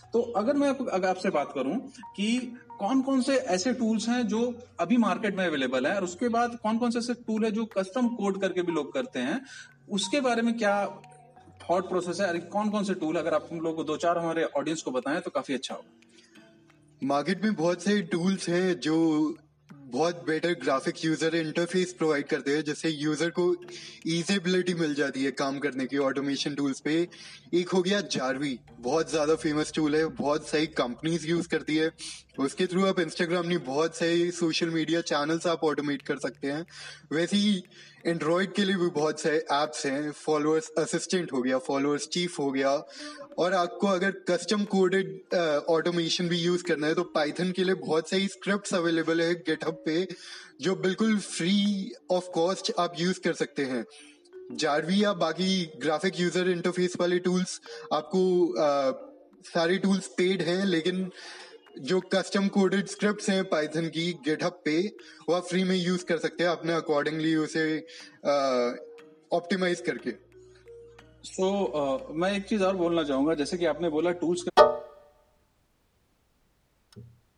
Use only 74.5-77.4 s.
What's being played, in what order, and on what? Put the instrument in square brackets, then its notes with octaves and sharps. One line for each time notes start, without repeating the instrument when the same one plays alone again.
[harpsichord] F#4 A4 A#4 D5 D#5